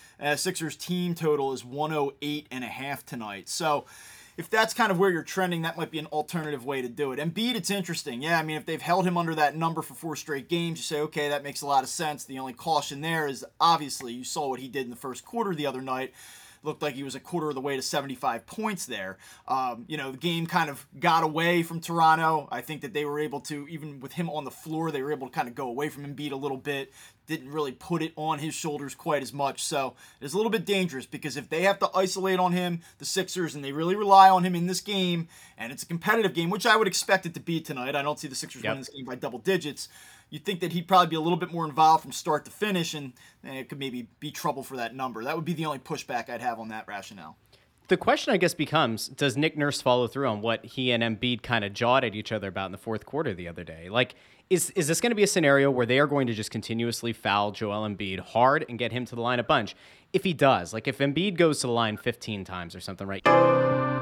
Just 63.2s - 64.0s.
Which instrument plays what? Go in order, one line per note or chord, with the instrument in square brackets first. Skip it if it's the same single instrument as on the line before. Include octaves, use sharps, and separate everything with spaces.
[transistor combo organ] C3 D4 [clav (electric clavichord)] E3 G#4 D5 [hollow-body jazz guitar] C5